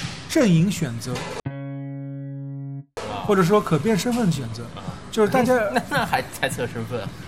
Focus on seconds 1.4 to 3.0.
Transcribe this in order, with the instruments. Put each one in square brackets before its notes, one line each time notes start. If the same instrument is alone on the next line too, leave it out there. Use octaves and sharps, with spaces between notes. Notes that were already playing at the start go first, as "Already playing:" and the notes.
[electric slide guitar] C#3 C#4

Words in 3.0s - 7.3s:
或者说可变身份选择，就是大家 那那还猜测身份啊？